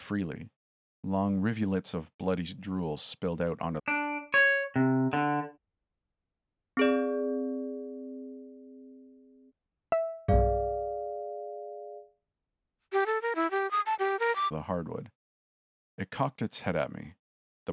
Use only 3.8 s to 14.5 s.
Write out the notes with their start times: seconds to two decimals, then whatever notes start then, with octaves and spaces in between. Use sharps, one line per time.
3.88 D4
4.34 C#5
4.76 C3
5.13 D3
6.77 C4 G#4 D5
9.92 E5
10.28 B1 G2 G#4 D5 F5
12.93 G4
13.06 A4
13.22 A#4
13.35 E4
13.51 G4
13.71 D#6
13.86 A5
13.99 G4
14.19 A#4
14.36 D6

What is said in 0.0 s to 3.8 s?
freely. Long rivulets of bloody drool spilled out onto